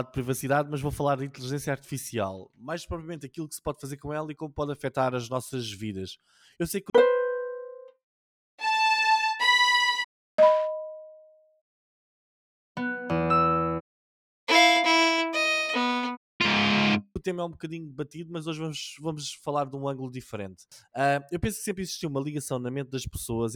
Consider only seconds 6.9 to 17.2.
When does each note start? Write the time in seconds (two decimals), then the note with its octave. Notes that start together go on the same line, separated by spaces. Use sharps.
6.94 B4 C5
8.62 A5
9.41 B5
10.38 D#5 B5
12.77 B3
13.09 E2
13.30 E6
14.48 E4 F5
14.84 E4
15.33 D#5
15.73 B3
16.41 G#2 F4